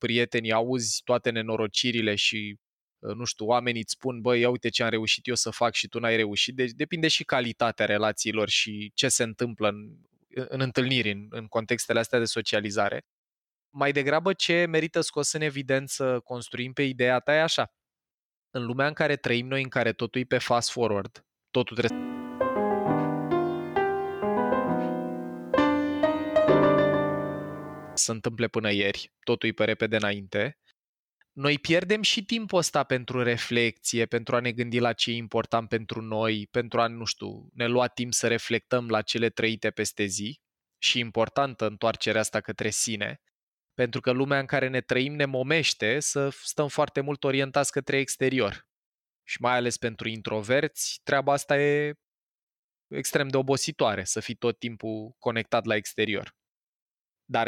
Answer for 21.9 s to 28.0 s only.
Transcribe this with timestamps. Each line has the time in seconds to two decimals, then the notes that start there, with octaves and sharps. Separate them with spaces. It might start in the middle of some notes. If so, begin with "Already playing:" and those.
Already playing: B3 D4
22.41 C4 C5
22.56 G#3 G#4
22.71 G4
22.86 D#3 B3 D4
23.31 F4
23.76 G4
24.22 G#3 G#4
24.37 B3 B4
24.52 C4 C5
24.67 F3 B3 D#4
25.54 C5
25.58 D4 D5
26.03 D#4 D#5
26.36 D#5
26.48 D3 G3 C4 D4 D#4 D5
26.63 D4 D5
26.78 D4 D5
26.93 D4 D5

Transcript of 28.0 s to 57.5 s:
să se întâmple până ieri, totul e pe repede înainte, noi pierdem și timpul ăsta pentru reflexie, pentru a ne gândi la ce e important pentru noi, pentru a, nu știu, ne lua timp să reflectăm la cele trăite peste zi și importantă întoarcerea asta către sine, pentru că lumea în care ne trăim ne momește să stăm foarte mult orientați către exterior și mai ales pentru introverți, treaba asta e extrem de obositoare, să fii tot timpul conectat la exterior. Dar